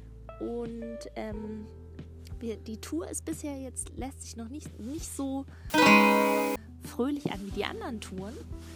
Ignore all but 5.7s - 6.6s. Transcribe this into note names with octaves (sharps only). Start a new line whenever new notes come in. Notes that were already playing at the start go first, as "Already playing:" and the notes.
G#3 C#4 D#4 B4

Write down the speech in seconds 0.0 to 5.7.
Und ähm, wir, die Tour ist bisher jetzt, lässt sich noch nicht, nicht so